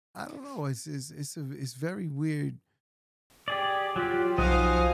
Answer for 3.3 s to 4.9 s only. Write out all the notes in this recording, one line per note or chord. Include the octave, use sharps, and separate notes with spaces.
G4 G#4 D5
F#3 F4 G4
B1 F3 D#4 F#4 C5 F5 G#5 D#6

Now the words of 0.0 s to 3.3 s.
I don't know. It's it's it's a, it's very weird